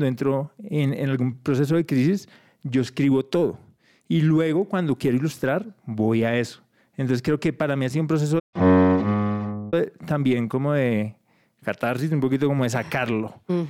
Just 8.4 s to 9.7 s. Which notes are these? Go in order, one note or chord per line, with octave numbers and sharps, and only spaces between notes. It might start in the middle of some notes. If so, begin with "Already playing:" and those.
F#2
G#2